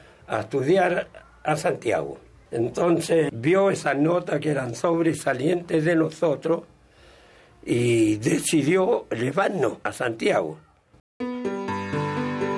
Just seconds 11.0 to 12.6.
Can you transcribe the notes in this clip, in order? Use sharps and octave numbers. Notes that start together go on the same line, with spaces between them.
B3
G3
G2
D3
B3
G3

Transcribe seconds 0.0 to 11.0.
a estudiar a Santiago. Entonces vio esas notas que eran sobresalientes de nosotros y decidió llevarnos a Santiago.